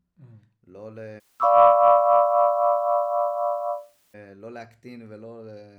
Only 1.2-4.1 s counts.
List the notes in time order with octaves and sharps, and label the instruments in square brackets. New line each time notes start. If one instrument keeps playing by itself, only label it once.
[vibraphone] D5 F5 B5 C#6 D6 E6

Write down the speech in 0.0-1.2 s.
Mm. לא, ל...